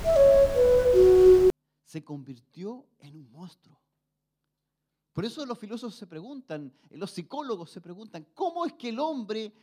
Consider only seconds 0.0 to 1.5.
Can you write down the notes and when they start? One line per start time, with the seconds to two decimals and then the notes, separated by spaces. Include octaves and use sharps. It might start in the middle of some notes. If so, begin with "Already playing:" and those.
0.05 E5
0.16 C#5
0.55 B4
0.94 F#4